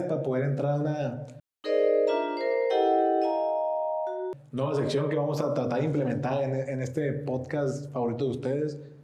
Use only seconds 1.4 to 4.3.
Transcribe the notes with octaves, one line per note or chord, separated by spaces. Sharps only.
D#4 G#4 A#4 C5 D5 D#5
D4 F4 B4 E5 A#5
A#4 C5
E4 G4 A4 D#5 F#5 G5
D#5 F5 G#5 A#5
F#4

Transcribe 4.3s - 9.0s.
nueva sección que vamos a tratar de implementar en, en este podcast favorito de ustedes,